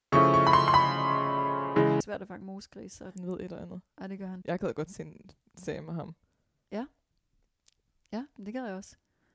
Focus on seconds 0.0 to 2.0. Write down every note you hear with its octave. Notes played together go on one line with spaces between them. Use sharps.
C#3 F3 A3 C#4 E4 C#6
C#6
B5
C6
C6
B5
C#3 E3 G#3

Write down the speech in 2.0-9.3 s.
svært at fange musgris, så Han ved et eller andet. ja, det gør han. Jeg gad godt se en serie med ham. Ja, det gad jeg også.